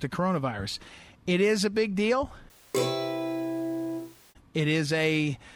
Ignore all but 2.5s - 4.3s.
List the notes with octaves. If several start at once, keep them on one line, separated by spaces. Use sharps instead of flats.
C3 E4 G4 B4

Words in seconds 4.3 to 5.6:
It is a,